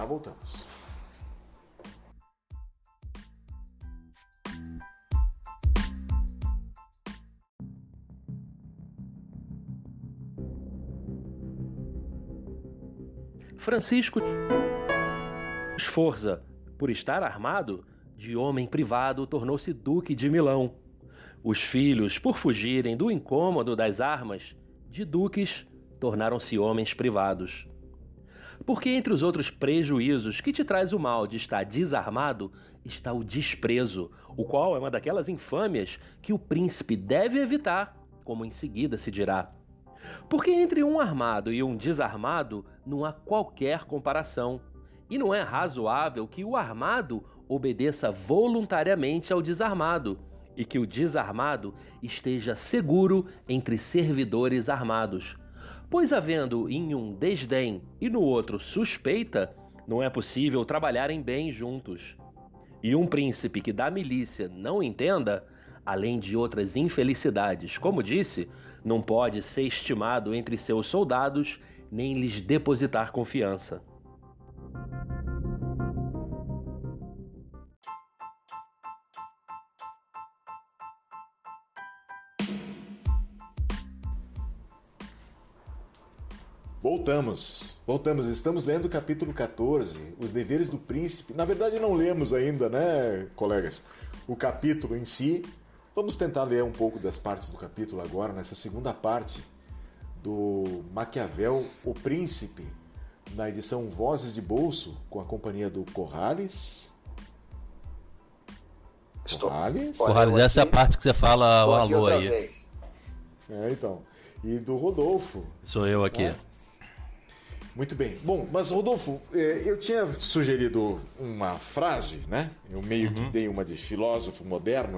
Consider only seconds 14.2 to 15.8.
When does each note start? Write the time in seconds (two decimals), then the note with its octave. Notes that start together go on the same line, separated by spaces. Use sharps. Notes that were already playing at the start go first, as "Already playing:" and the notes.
Already playing: E3 A4
14.50 B3 E4 B4
14.88 E3 C#5